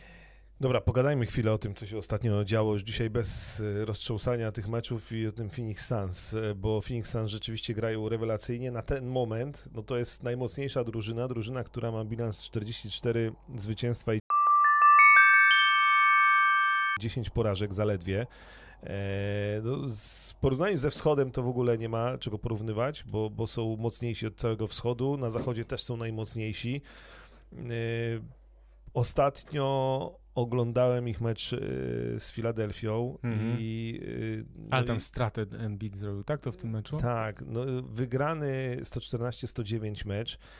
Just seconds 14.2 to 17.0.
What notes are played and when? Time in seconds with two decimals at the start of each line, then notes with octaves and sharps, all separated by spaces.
14.30 D6
14.47 D6
14.64 A6
14.82 D6
14.99 C#7
15.16 G6
15.34 C#7
15.51 G7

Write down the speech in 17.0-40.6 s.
10 porażek zaledwie. E, no, w porównaniu ze wschodem to w ogóle nie ma czego porównywać, bo, bo są mocniejsi od całego wschodu. Na zachodzie też są najmocniejsi. Ostatnio oglądałem ich mecz y, z Filadelfią -hmm. i... Y, no Ale tam i, stratę Embiid zrobił, tak? To w tym meczu? Tak, no, wygrany 114-109 mecz,